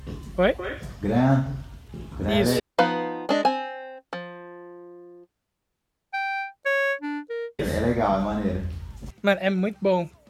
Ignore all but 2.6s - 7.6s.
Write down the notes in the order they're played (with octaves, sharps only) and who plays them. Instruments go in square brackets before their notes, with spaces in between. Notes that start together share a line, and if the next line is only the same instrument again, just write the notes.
[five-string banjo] F3 B3 D#4 B4 F5
G#3 D4 D#5
C4 G#5
F3
[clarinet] G5
C#5
D4
A#4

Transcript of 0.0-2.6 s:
Oi? Gran. Gran Isso.